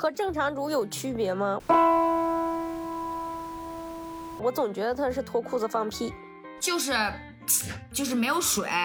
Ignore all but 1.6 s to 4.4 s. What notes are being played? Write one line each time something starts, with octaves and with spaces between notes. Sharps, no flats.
E4 F#5 C6 E6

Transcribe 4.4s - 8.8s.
我总觉得它是脱裤子放屁。就是就是没有水，